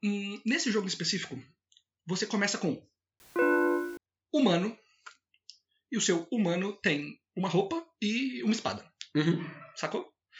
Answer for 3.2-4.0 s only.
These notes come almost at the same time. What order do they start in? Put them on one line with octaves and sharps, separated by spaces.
F4 B4 D4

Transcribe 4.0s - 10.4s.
humano, e o seu humano tem uma roupa e uma espada. Uhum. Sacou?